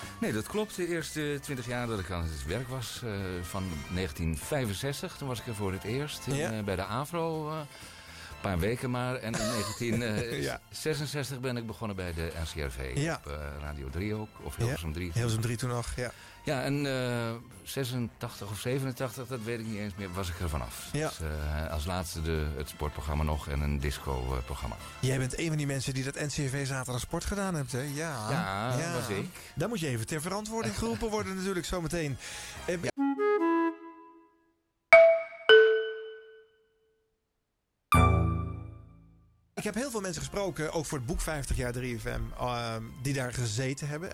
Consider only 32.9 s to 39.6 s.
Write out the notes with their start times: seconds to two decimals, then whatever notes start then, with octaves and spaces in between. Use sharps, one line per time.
32.97 C#4
33.18 G#4
33.39 E4
34.93 E5
35.49 A4
37.92 A1 E2 D6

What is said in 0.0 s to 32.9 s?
Nee, dat klopt. De eerste 20 jaar dat ik aan het werk was, van 1965, toen was ik er voor het eerst Ja. bij de AVRO. een paar weken maar. En in 1966 ben ik begonnen bij de NCRV. Ja. Op Radio 3 ook, of Hilversum 3. Hilversum 3 toen nog, ja. Ja, en eh 86 of 87, dat weet ik niet eens meer, was ik er vanaf. Ja. Dus, eh, als laatste de, het sportprogramma nog en een disco-programma. Jij bent een van die mensen die dat NCRV Zaterdag Sport gedaan hebt, hè? Ja, Ja, was ik. Daar moet je even ter verantwoording geroepen worden natuurlijk zometeen. Eh, Ja.